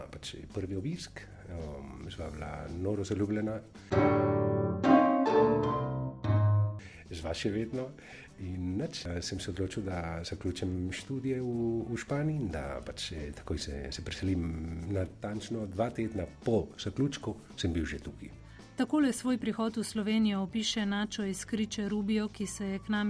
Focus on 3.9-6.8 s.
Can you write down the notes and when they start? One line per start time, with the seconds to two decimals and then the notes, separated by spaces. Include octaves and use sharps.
3.92 F#2 A2 D3 F#3 G3
4.84 C4 C#4 D#4 F5
5.26 D2 A#2 A4 A5
5.63 C2 C6
6.24 G#2